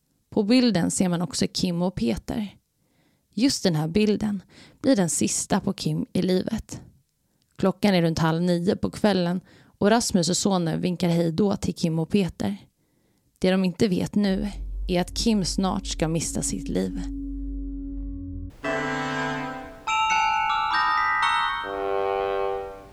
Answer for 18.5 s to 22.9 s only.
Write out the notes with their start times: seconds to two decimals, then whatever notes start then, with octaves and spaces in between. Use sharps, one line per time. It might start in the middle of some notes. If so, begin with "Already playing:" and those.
18.64 D3 B3 C4 E5
19.87 A5 E6 D7 E7 F7
20.10 G#5 A5 F#6 C#7 E7
20.49 D6 E6 F6
20.71 B5 D6 D#6 G6 A#6
20.97 B6
21.22 A#5 C#6 E6 F#6 C#7 G7
21.65 G2